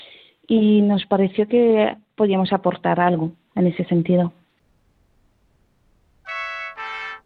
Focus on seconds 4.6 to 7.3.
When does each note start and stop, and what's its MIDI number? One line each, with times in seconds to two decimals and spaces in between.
6.26 6.71 73
6.26 6.71 76
6.26 6.71 78
6.26 6.71 85
6.77 7.15 55
6.77 7.15 60
6.77 7.15 69